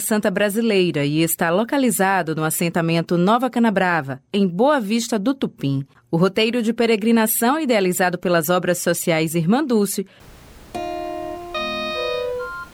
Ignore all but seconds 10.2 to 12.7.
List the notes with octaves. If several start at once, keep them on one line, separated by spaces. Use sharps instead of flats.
D#4 F4 D#5
G#3 B3 D#5
B4 C5 D5
C6 F6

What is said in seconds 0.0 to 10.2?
santa brasileira e está localizado no assentamento Nova Canabrava, em Boa Vista do Tupim. O roteiro de peregrinação idealizado pelas obras sociais Irmã Dulce,